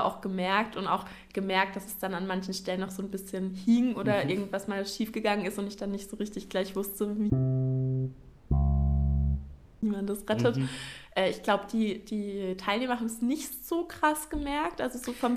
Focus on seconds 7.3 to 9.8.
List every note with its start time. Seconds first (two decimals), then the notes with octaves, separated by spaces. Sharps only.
7.32 C3
8.51 C#2